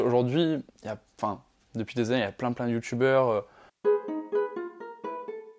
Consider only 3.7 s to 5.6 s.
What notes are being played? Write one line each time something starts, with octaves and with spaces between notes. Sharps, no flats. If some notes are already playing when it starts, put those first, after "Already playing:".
G#4 B4 C5
D#4
G#4 B4
F4
A#4
E4 B4
A4